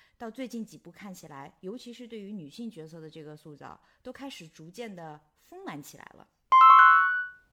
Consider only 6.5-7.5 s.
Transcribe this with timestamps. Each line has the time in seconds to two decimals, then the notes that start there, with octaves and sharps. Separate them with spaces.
6.52 C6
6.61 E6
6.70 C#6
6.79 F#6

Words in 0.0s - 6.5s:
到最近几部看起来，尤其是对于女性角色的这个塑造，都开始逐渐的丰满起来了。